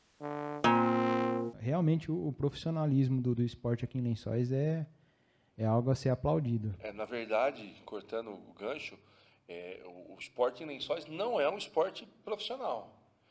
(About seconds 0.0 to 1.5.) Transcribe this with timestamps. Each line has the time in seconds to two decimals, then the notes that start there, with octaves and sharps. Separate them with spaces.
0.22 D3
0.64 A#2 C4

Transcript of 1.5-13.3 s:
Realmente o, o profissionalismo do, do, esporte aqui em Lençóis é, é algo a ser aplaudido. É, na verdade, cortando o gancho, é, o, o, esporte em Lençóis não é um esporte profissional.